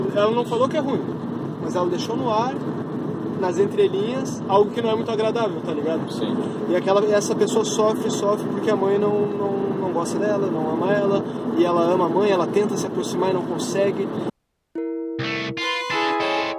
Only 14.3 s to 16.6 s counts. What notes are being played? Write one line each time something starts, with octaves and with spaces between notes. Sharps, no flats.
E4 A#4
C2 A3
F4 B4 C6
D4 E4 G#4 A4 A6
A4 C5 C#5 D#5 G5 G#5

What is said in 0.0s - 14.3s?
ela não falou que é ruim, mas ela deixou no ar, nas entrelinhas, algo que não é muito agradável, tá ligado? Sim. E aquela, essa pessoa sofre, sofre porque a mãe não, não, não gosta dela, não ama ela, e ela ama a mãe, ela tenta se aproximar e não consegue.